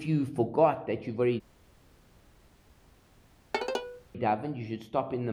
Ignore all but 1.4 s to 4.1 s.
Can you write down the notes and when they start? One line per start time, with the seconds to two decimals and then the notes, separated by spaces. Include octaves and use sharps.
3.54 A4
3.61 B4
3.68 C5
3.75 B4